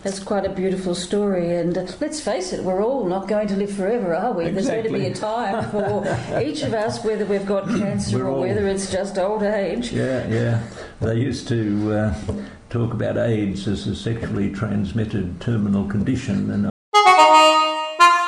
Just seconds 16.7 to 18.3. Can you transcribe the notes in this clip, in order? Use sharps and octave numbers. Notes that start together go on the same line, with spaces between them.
G#4
F#4
D#4
D#4
F4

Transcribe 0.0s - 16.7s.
That's quite a beautiful story. And uh, let's face it, we're all not going to live forever, are we? Exactly. There's going to be a time for each of us, whether we've got cancer We're or all- whether it's just old age. Yeah, yeah. They used to uh, talk about AIDS as a sexually transmitted terminal condition, and I